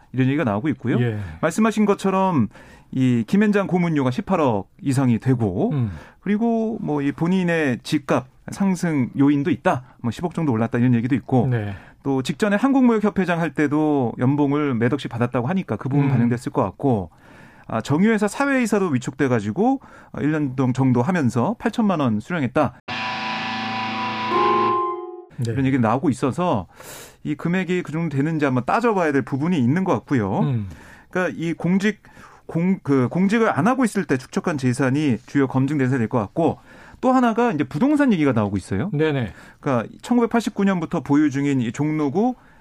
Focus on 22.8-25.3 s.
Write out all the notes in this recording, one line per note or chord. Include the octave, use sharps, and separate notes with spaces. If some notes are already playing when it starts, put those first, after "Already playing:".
A2 B3
F4 F#4 G#4 C6